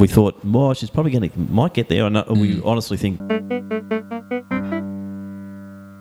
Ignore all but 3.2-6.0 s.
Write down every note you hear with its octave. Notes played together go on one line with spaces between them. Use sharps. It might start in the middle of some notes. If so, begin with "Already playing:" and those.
Already playing: G2
A3
B3
A3
A3
A#3
B3
G2 C4
E4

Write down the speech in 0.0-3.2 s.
we thought, well, she's probably going to might get there, and uh, we honestly think